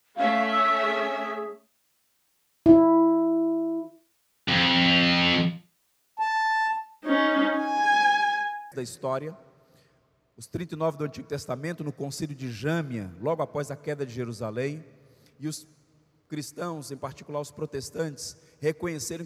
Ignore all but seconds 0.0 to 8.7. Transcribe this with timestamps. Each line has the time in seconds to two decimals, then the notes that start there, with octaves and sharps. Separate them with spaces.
0.17 A3 C#4 E5 F5
0.51 E6
0.82 G#4
2.66 E4
4.48 F2
6.20 A5
7.04 C#4 D#4
7.58 G#5